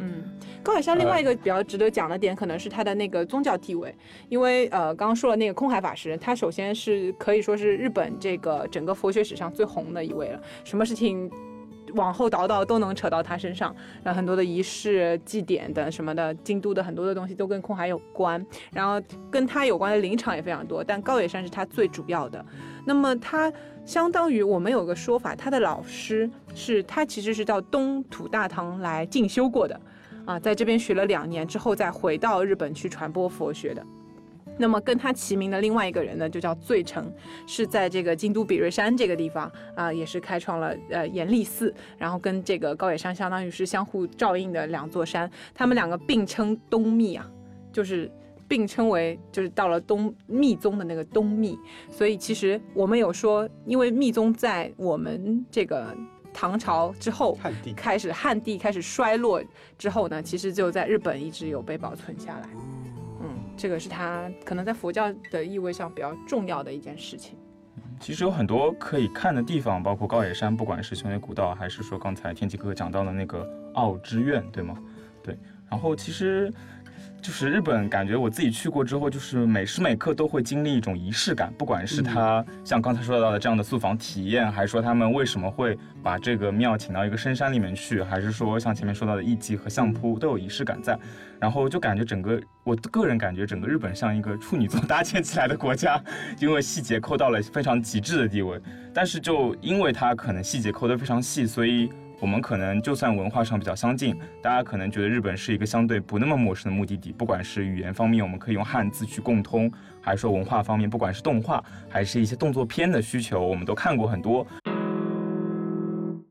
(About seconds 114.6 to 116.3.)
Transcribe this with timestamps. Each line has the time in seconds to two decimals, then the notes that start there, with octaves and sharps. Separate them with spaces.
114.66 E3 F#3 G#3